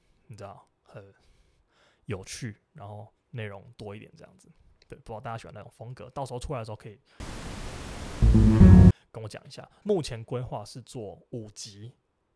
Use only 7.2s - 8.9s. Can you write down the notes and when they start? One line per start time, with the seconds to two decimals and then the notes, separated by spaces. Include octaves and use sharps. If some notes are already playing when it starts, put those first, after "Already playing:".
8.22 A1
8.34 G#1 A2
8.46 A2
8.60 G1 C2 F2 F#3